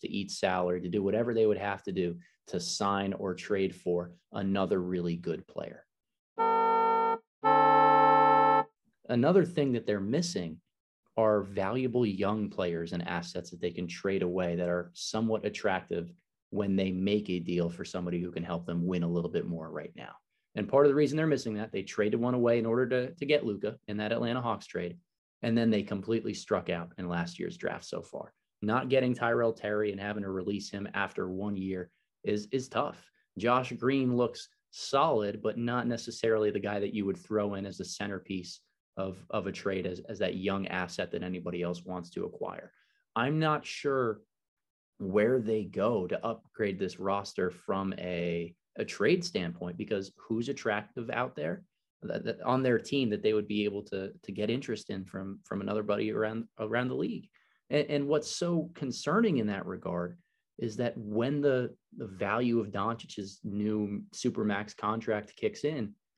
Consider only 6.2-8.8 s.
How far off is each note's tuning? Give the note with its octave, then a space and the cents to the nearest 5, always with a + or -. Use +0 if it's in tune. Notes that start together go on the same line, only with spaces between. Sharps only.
G3 +0 B3 +0 A#4 -45
D3 +40 C4 +40 A4 +0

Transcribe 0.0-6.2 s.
to eat salary, to do whatever they would have to do to sign or trade for another really good player.